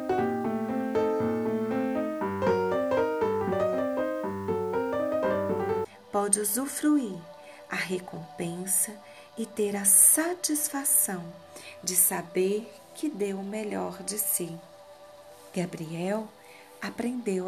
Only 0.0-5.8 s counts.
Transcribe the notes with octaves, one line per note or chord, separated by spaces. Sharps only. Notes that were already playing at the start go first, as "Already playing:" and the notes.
Already playing: C4 D#4
F#4
A#2 G4
A3
C4
D#4 A4
A#2
A3
C4
D#4
G2
C5
F#3 A#4
C4 D5
C5
D#4 A#4
G2 A4
G4
F#3
D5
D#5
C4
D5
D#4 C5
G2
F#3 A4
C4 A#4
D5
D#4
D#5
G2 C5
D5
F#3 A4
G4
A4